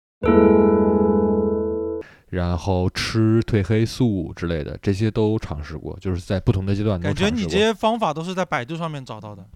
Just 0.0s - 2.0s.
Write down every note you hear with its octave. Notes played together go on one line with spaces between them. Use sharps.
E2 G2 G#3 A#3 E4 A4 B4